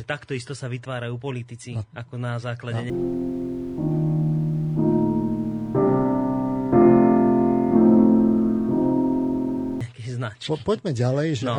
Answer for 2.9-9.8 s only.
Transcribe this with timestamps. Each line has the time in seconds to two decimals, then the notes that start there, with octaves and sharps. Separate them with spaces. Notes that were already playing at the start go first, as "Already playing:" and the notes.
Already playing: C3 F3 C4
3.77 D#3 A#3 D4 F4
4.76 A#2 A3 D#4
5.75 C3 G3 D4
6.72 C3 F3 A3 D4 F4
7.70 A2 F3 A3 C4 D#4
8.68 C3 F3 C4 D#4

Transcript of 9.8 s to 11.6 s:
nejakej značky. Po, poďme ďalej, že no.